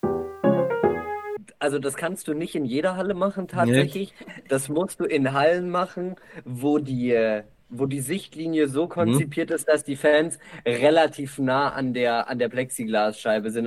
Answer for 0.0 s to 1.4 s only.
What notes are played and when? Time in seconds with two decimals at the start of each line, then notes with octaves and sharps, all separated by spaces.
0.03 E2 G4
0.43 C#3 F3 G#3 C#5
0.57 C5
0.70 A#4
0.83 E2 G#4